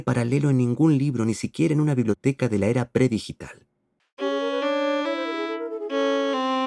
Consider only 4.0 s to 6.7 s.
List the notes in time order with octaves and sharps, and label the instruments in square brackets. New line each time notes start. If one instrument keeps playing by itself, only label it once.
[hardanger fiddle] C#4 [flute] G4
[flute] G#4
A#4
B4
[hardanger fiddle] D4 [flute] C#5
[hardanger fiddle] E4 [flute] C#5
[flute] C5
A#4
G4
G#4
A4
A#4
A4
G#4
[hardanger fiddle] C#4 [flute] A4
[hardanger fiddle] C4